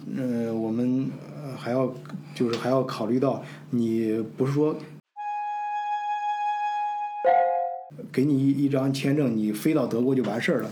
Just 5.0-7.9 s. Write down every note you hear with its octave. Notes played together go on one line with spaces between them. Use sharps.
G#5
C5 F5 F#5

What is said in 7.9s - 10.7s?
给你一一张签证，你飞到德国就完事儿了。